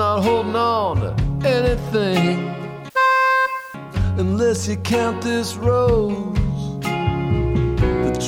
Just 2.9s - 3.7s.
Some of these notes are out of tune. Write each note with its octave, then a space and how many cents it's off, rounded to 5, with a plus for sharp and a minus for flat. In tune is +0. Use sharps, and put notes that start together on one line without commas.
C5 +5